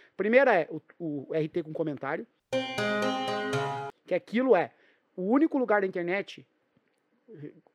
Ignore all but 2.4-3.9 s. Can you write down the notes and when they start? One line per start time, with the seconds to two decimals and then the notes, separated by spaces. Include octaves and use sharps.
2.53 C4
2.78 G#3
3.02 C4
3.28 G#3
3.53 C#3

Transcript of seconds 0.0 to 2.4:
Primeira é o, o RT com comentário,